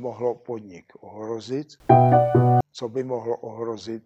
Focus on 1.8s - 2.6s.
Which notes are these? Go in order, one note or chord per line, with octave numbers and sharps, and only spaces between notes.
B2 E5 G5
D5 F#5
B2